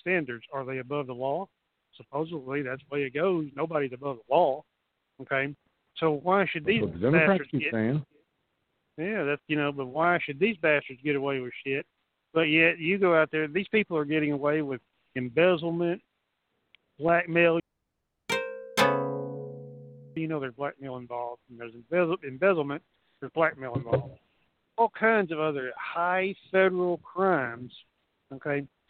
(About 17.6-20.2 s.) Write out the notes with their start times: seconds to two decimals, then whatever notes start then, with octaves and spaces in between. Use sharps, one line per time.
18.29 A#4 C5
18.77 C#3 A3 B3 G#4 A4 C5